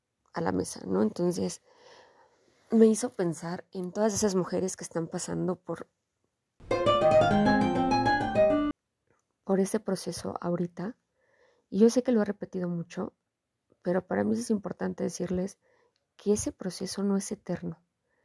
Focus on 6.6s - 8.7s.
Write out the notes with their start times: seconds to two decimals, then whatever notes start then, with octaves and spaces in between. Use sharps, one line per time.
6.71 F4 C5
6.86 F4 D5
7.01 D#3 D#5
7.11 D#5
7.16 D#3 F5
7.31 G#3 G5
7.45 C4 G#5
7.60 F3 G5
7.75 C4 G5
7.90 A#2 G#5
8.05 D4 G#5
8.20 D2 G5
8.35 G3 D#5
8.50 D4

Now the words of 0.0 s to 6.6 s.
a la mesa, ¿no? Entonces me hizo pensar en todas esas mujeres que están pasando por,